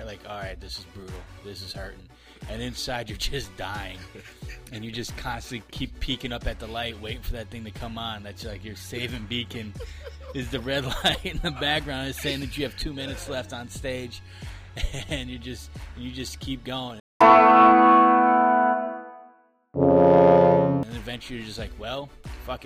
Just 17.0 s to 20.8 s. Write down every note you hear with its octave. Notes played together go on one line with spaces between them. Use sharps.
A3 B3 E4
F2 C#3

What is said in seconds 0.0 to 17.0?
like, all right, this is brutal. This is hurting. And inside you're just dying. And you just constantly keep peeking up at the light, waiting for that thing to come on. That's like your saving beacon is the red light in the background is saying that you have two minutes left on stage. And you just you just keep going